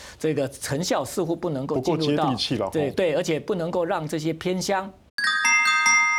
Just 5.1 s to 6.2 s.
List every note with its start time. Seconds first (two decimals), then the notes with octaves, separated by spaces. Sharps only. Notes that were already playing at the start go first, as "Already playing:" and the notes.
5.18 G#6
5.24 D#6 G6 A#6
5.45 A#5 C7
5.65 D#6 G6
5.86 A#5 C7